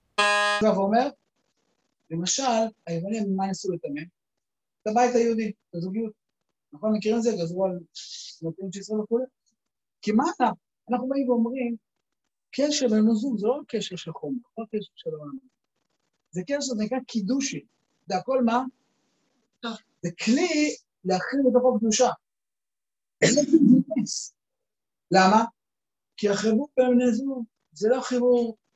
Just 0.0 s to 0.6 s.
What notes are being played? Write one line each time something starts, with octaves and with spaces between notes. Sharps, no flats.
G#3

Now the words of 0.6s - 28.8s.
בא ואומר? למשל, היוונים, מה ניסו לטמא? את הבית היהודי, את הזוגיות. נכון, מכירים את זה? גזרו על נותנים של ישראל וכולי. כי מה אתה? אנחנו באים ואומרים, קשר זוג זה לא קשר של חום, לא קשר של העולם. זה קשר, זה נקרא קידושי. זה הכל מה? זה כלי להכין בתוכו קדושה. למה? כי החיבור בין בני זוג זה לא חיבור